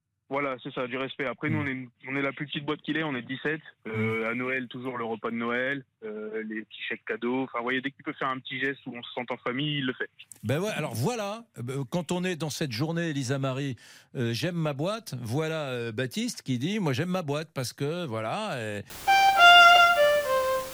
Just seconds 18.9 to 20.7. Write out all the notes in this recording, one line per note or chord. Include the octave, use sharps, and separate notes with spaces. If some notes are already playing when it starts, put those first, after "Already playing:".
G5
F5
D5
C5